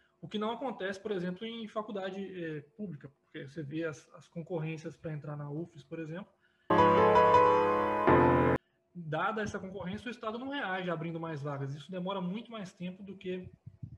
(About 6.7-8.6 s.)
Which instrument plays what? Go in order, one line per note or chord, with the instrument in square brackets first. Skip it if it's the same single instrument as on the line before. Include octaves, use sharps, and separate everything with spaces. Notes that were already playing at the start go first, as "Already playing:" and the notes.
Already playing: [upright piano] G#2 F3 G#3 C#5
B4
A4
B4
B4
F1 F2 D3 F3 B3